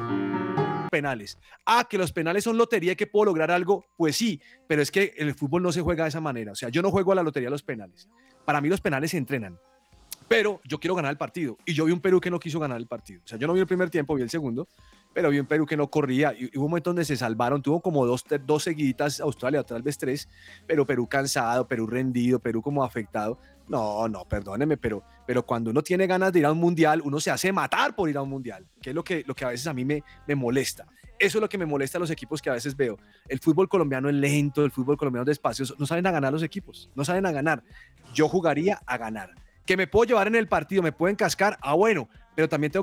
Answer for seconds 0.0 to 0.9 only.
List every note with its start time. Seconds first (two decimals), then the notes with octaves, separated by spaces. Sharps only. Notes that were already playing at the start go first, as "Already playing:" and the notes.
Already playing: A#2
0.08 G2
0.33 F#3
0.56 D#3 G#4